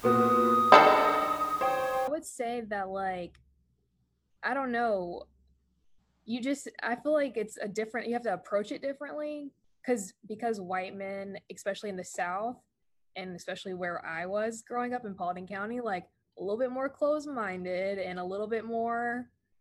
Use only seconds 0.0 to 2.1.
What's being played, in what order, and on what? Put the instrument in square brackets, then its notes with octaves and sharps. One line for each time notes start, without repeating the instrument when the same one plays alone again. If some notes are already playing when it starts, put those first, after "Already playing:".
[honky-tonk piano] A#2 B3 F#4 [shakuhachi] D#6
[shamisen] D#3 D4 A4 [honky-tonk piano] A#6 C#7
[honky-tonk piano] C5 C#5 G5